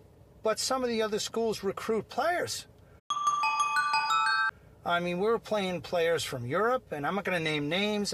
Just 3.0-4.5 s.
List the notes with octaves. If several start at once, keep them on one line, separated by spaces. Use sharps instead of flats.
D6
D6
A5
D6
F#6
A5
E6
G6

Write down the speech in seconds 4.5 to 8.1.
I mean, we were playing players from Europe, and I'm not going to name names,